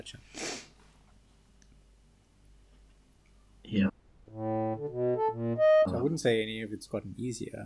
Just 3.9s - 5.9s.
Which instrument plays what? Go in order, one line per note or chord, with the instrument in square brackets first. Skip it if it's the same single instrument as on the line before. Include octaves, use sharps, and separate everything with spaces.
[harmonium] A2
D3
B2
A4
A#2
D#5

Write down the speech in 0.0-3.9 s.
challenge. Yeah.